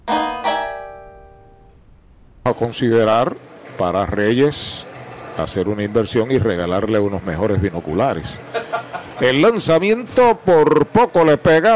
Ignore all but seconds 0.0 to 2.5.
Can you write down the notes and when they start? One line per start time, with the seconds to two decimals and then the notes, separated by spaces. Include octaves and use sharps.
0.08 A#3 B3 C#4 D#4
0.44 G4 A#4 D5 E5 G#5